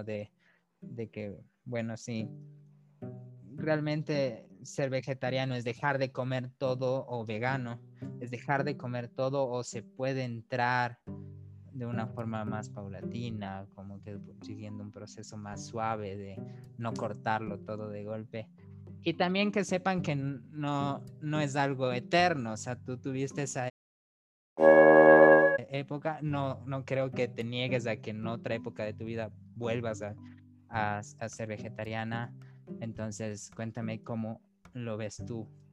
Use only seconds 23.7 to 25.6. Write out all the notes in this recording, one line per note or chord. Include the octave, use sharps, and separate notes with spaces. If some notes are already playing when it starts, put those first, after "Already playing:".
D#2 C#5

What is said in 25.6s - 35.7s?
época, no, no creo que te niegues a que en otra época de tu vida vuelvas a, a, a ser vegetariana. Entonces, cuéntame cómo lo ves tú